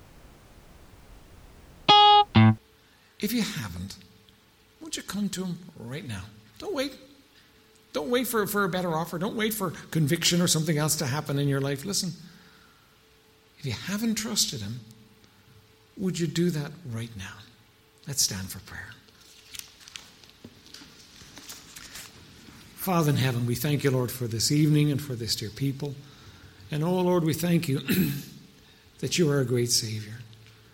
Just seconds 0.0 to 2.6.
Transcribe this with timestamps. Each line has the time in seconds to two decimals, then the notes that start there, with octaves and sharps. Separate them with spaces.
1.90 G#4
2.36 A2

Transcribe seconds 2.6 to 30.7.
If you haven't, won't you come to Him right now? Don't wait. Don't wait for, for a better offer. Don't wait for conviction or something else to happen in your life. Listen, if you haven't trusted Him, would you do that right now? Let's stand for prayer. Father in heaven, we thank you, Lord, for this evening and for this dear people. And oh, Lord, we thank you that you are a great Savior.